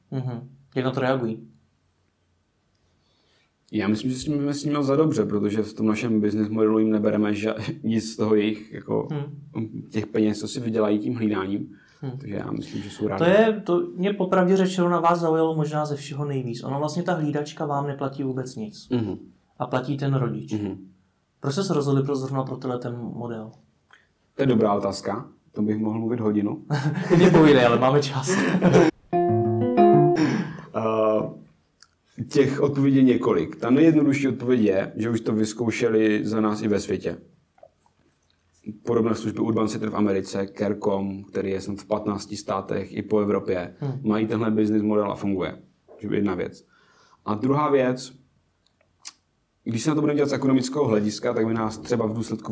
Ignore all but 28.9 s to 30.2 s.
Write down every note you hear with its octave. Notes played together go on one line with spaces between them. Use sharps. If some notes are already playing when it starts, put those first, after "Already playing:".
F3 F4
A2
A2
B3
G#3 F4
D3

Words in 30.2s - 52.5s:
uh, těch odpovědí je několik. Ta nejjednodušší odpověď je, že už to vyzkoušeli za nás i ve světě. Podobné služby Urban Center v Americe, Kercom, který je snad v 15 státech i po Evropě, hmm. mají tenhle business model a funguje. To je jedna věc. A druhá věc, když se na to budeme dělat z ekonomického hlediska, tak by nás třeba v důsledku